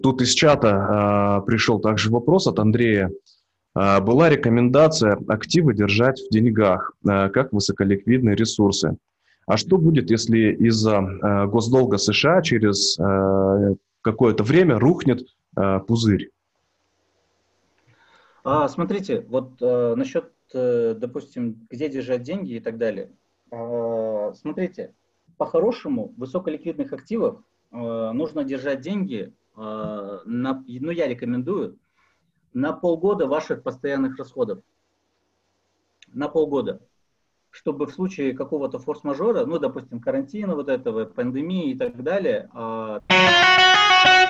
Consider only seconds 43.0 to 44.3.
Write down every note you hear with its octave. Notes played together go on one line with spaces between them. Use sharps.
F#3
F4
F#4
F#4
G#4
F#4
F#4